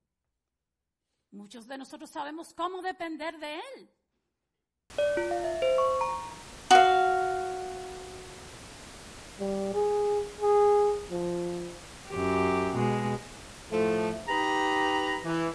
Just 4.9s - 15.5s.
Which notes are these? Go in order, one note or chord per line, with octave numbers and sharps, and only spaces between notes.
D5
F4
F5
E5
C5
C#6
A#5
F#4 F5
G3
G#4
G#4
F3
F#2 G4
B2 G#3
A2 F3 A3
D#4 G4 B4 A#5
E3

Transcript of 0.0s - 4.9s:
Muchos de nosotros sabemos cómo depender de Él.